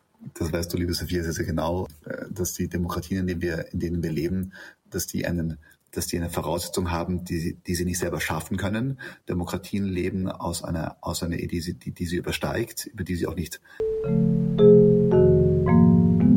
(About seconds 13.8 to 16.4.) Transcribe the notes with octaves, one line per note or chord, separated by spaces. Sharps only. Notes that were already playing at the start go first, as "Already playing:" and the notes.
Already playing: A4
C#3 F3 A3
C3 F3 A3 G#4
F2 C3 D#3 F#4
G#2 F3 A#3
C3 D#3 G#3 B3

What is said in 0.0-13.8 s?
das weißt du, liebe Sophia, sehr, sehr genau, äh, dass die Demokratien, in denen wir, in denen wir leben, dass die einen dass die eine Voraussetzung haben, die, die sie nicht selber schaffen können. Demokratien leben aus einer, aus einer Idee, die, die, sie übersteigt, über die sie auch nicht,